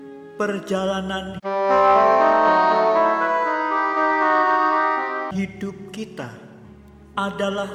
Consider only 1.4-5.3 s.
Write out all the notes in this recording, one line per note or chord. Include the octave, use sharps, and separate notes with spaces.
G3
C4
A3
D#4
F#3
A3
E4
B4
D#4
G4
D#4
F#4
D#4
G4
C4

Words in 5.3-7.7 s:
hidup kita adalah